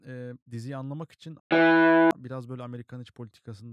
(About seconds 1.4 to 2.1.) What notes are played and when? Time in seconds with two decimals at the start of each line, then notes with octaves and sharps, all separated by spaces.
1.52 E3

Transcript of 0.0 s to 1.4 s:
e, diziyi anlamak için